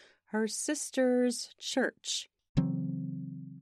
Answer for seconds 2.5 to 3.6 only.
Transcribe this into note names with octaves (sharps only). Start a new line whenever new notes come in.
C#3 E3 F#3 C4